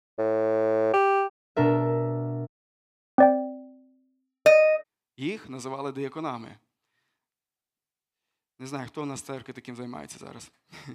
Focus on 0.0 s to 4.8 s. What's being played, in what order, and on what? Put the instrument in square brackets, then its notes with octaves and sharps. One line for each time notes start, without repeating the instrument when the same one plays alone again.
[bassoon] A2
G4
[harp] B2 D4 A#4 E5
[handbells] C4 D5 G5
[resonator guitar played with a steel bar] D#5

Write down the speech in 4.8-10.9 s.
Їх називали дияконами. Не знаю, хто у нас в церкві таким займається зараз.